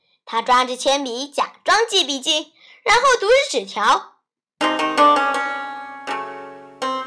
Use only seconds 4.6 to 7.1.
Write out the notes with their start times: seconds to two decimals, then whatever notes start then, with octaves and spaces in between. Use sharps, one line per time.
4.61 C3 D#3 F3 G#3 D#4
4.79 D#3 D#4
4.97 D3 D4
5.16 C#4
5.34 C#4
6.07 C#3 F#3 A3
6.82 C4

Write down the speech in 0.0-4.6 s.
他抓着铅笔，假装记笔记，然后读着纸条。